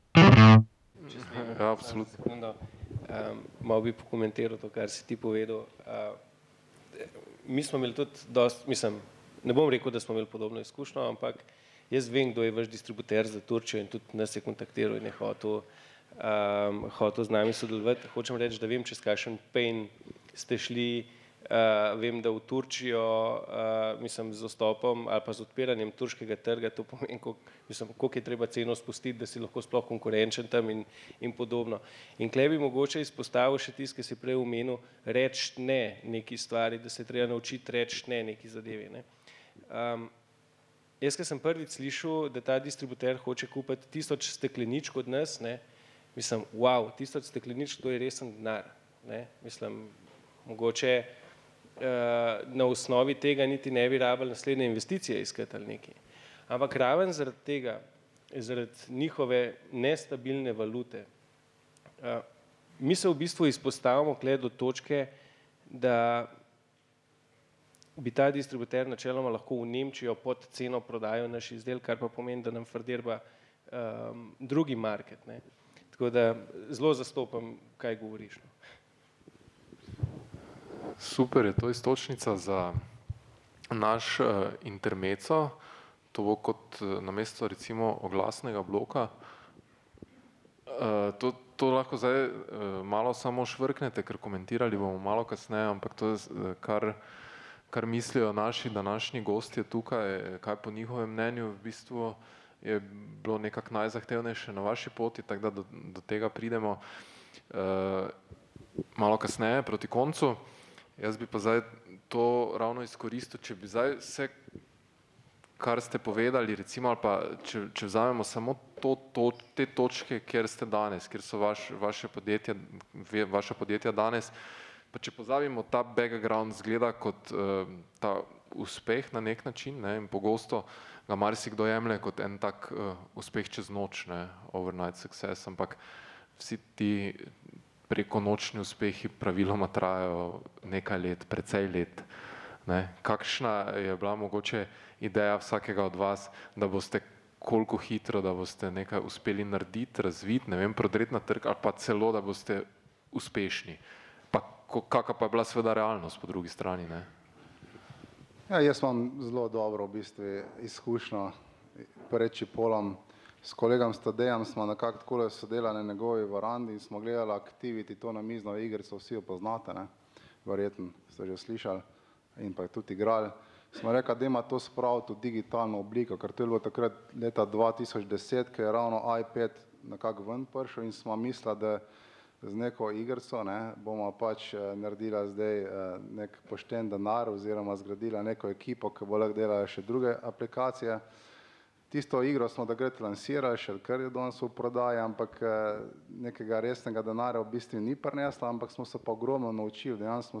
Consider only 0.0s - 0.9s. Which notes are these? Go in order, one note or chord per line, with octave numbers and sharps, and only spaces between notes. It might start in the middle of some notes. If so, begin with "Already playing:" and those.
E3
G3
B2
C3
A2